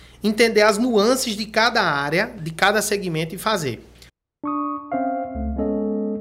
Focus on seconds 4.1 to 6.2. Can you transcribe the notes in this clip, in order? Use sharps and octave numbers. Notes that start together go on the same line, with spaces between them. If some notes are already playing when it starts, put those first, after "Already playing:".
D4 C#6 D#6
C4 C#4 C5 E5 F5
C#2 A3
G#3 B3 C#4 A4 D#5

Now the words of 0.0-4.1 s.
entender as nuances de cada área, de cada segmento e fazer.